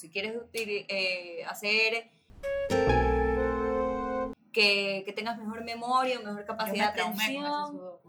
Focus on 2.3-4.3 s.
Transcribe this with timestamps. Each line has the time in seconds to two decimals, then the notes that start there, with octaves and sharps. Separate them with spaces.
2.43 C#5
2.70 A3 C4 A4 A#4
2.87 B1 G#5
3.37 C5 F#5